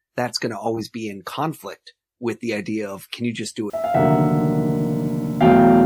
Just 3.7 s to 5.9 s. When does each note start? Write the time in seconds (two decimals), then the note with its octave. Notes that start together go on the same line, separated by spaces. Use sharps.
3.73 E5
3.84 F5
3.94 F1 D#2 D3 F#3 A#3 E5 F#5
5.41 E2 B2 F#3 A3 F5 G5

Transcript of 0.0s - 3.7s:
that's going to always be in conflict with the idea of can you just do